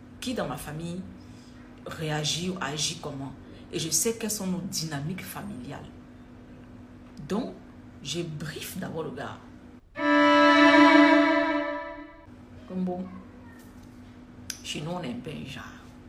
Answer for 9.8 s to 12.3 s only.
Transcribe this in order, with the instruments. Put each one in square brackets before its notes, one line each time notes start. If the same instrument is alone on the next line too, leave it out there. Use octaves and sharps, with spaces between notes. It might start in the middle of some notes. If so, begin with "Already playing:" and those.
[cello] D4 E4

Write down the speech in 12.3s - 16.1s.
Comme bon, chez nous, on est un peu un genre.